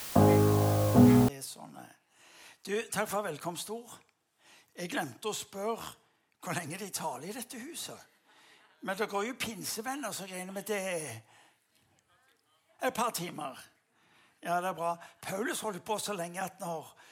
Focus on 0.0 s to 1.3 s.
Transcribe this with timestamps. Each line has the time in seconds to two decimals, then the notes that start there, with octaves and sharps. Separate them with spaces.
0.15 G#1 G#2 G#3
0.94 B1 B2 G#3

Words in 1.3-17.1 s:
Det er sånn eh. Du, Takk for velkomstord. Jeg glemte å spørre hvor lenge de taler i dette huset. Men dere er jo pinsevenner, så jeg regner med det er et par timer. Ja, det er bra. Paulus holdt på så lenge at når,